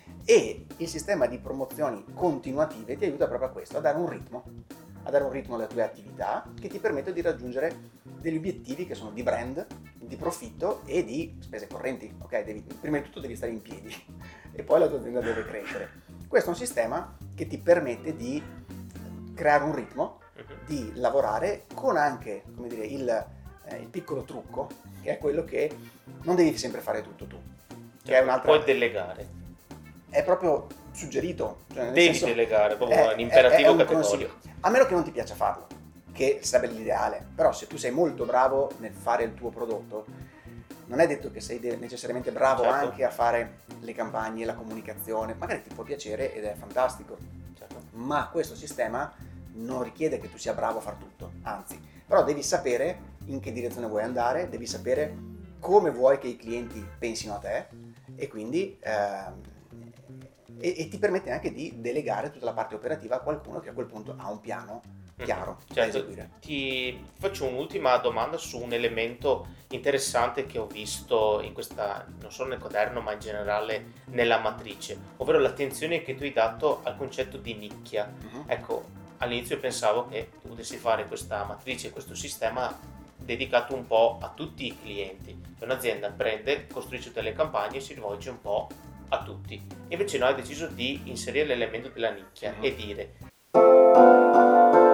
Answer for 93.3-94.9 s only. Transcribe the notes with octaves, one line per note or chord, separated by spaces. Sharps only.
A3 C4 F4
B3 D4 F4
B3 D4 F4
D4 F4 A4 C5